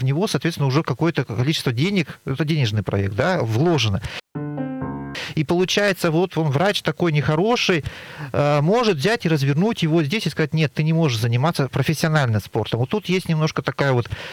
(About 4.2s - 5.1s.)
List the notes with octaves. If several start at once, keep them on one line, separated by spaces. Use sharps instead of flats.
D3
C4
C#2